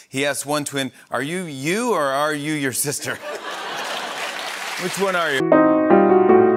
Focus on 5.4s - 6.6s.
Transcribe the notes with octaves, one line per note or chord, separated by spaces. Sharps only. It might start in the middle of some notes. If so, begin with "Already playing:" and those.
Already playing: E3 F#4
C4 D#4
G3 F4
F#4
A2 F#4